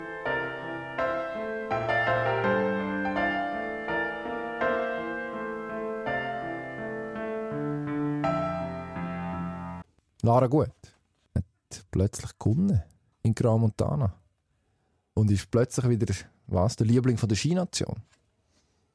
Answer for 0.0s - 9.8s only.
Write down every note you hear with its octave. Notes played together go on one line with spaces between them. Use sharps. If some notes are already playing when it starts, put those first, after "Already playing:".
Already playing: E3 A4 C5
C3 A#4 D5
E3
C4 C5 E5
A3
A#2 E5 G5
D5 F5
A#2 C5 E5
G4 A#4
G2 A4 C5
D4
G5
E3 D5 F5
A3
E3 A#4 D5
A#3
A#3 C5 E5
E3
A3
A3
C3 D5 F5
E3
A3
A3
D3
D3
F2 E5 G5
C3
F2
F2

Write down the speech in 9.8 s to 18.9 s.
Lara Gut hat plötzlich gewonnen in Gran Montana. Und ist plötzlich wieder, was, der Liebling von der Skination.